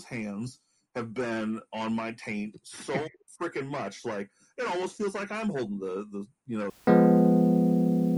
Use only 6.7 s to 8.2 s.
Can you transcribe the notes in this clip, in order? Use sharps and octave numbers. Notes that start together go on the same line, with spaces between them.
F3 G#3 B3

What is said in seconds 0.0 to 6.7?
hands have been on my taint so freaking much. Like it almost feels like I'm holding the the you know